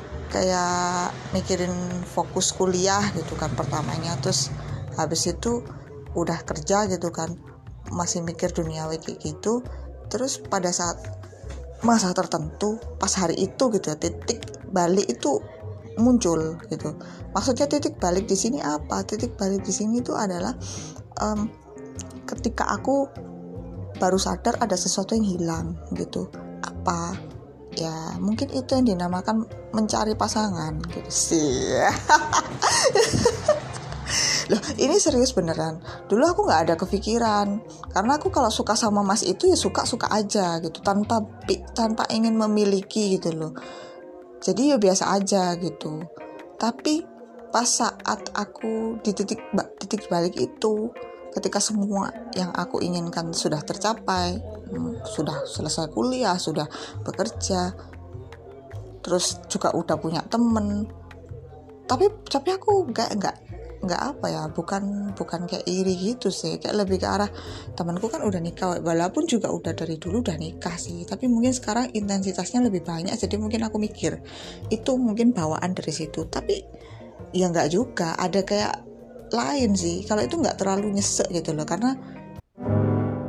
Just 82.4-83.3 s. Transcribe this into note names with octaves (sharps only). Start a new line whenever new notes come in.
D2 G#2 G3 B3